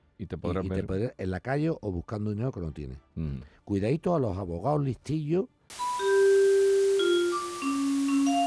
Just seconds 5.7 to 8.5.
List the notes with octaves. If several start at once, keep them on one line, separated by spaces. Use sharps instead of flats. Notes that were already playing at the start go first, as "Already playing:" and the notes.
B5
G4
F4
D6
C#4
C#4
F5